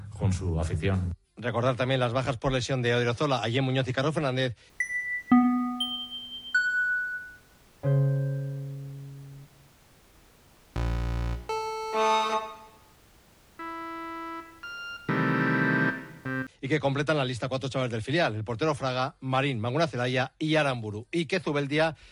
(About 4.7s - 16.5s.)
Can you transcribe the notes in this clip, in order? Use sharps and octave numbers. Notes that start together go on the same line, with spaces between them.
B6
B3
G7
F#6
C#3 C5 G6
A#1
A4
A3 D#6
E4
F6
C3 D#3 E3 G3 A3
C3